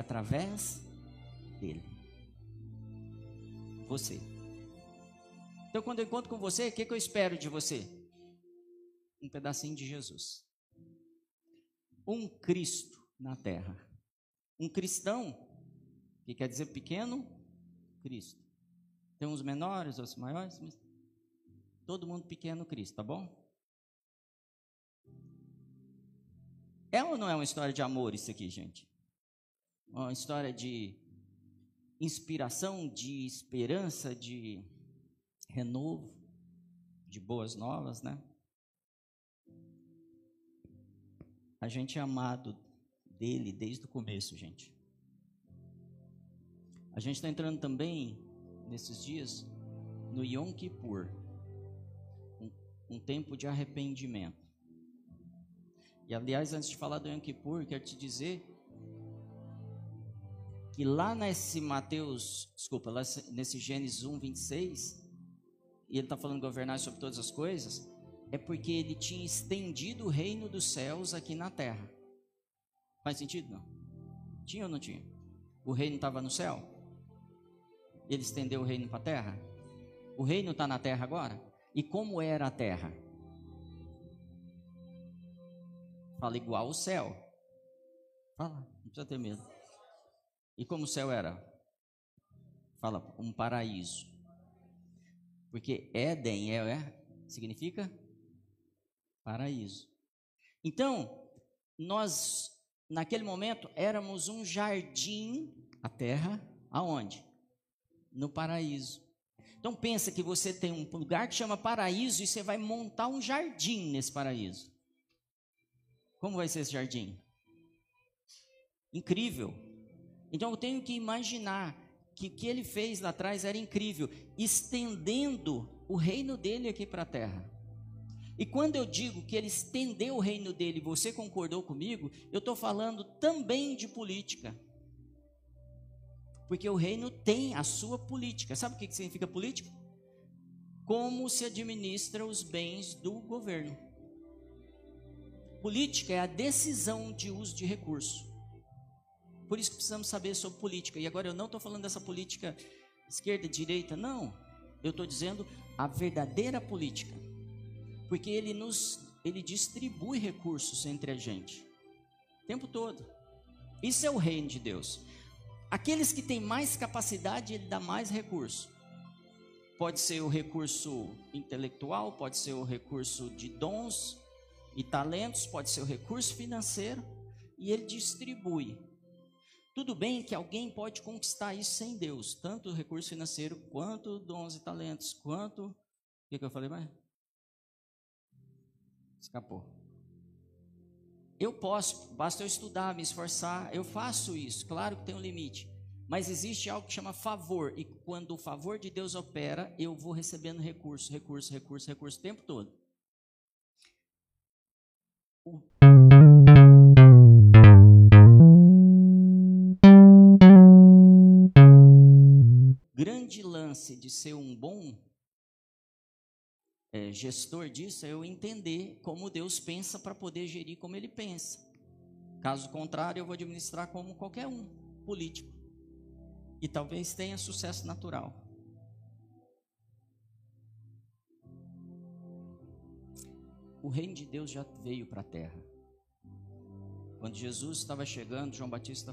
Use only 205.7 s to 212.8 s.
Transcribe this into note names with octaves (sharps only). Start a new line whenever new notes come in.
C#3
C3
C#3
D#3
D3
C#3
D3
C#3
C3
B2
A#2
G#2
A2
G#2
G2
G#2
G#2
A#2
E3
F3
F#3
G3
F#3
G3
F#3
C#3
A#2
B2
C3